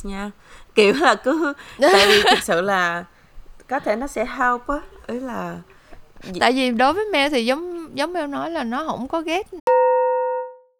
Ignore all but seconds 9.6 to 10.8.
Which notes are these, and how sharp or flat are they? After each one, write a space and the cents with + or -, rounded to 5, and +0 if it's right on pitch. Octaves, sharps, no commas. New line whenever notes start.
B4 +45 A#5 +0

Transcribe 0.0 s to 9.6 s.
nha. Kiểu là cứ tại vì thực sự là có thể nó sẽ help á ý là tại vì đối với Mel thì giống giống Mel nói là nó không có ghét